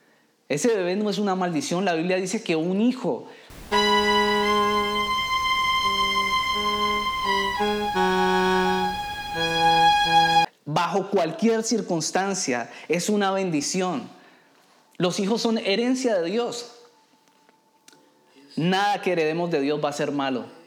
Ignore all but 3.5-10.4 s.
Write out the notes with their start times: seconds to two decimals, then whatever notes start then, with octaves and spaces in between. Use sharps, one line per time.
3.72 G#3 B5
4.43 C6
5.84 G3
6.55 G#3
7.24 G3 B5
7.59 G#3 G#5
7.95 F#3
9.35 E3 G#5
10.06 E3